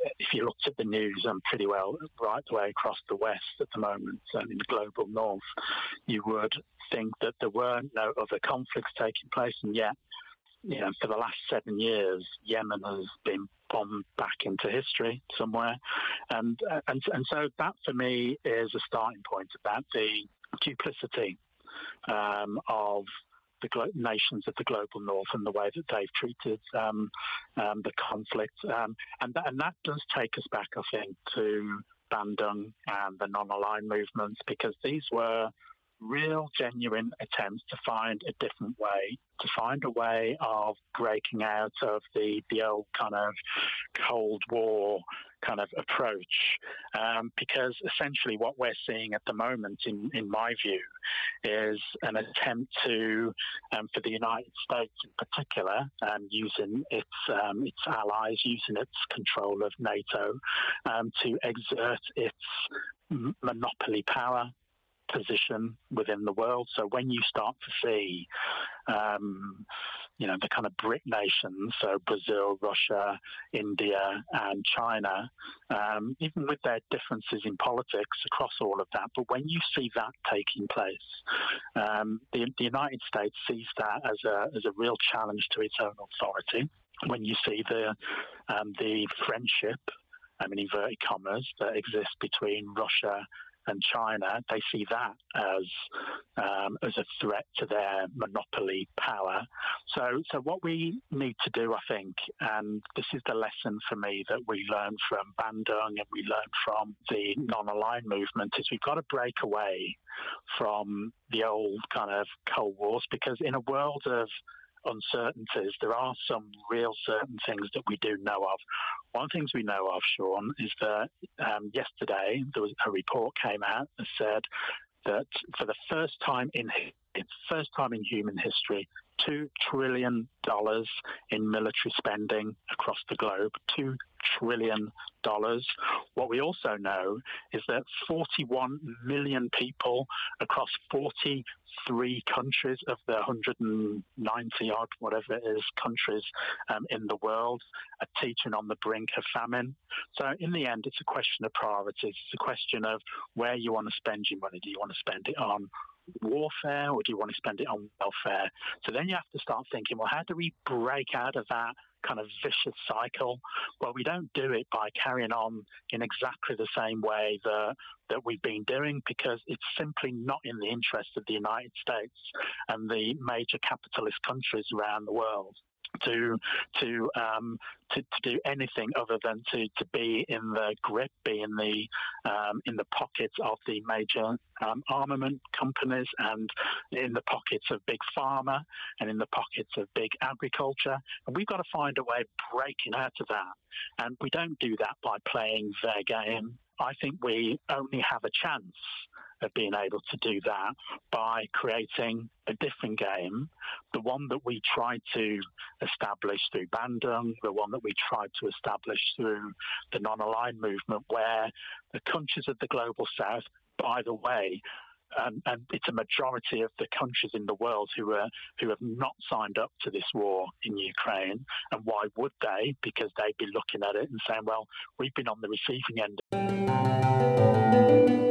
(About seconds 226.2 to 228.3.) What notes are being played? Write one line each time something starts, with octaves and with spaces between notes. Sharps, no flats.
G3
G3
C3
C3
C3
B3
A2
A2
B3
D4
B3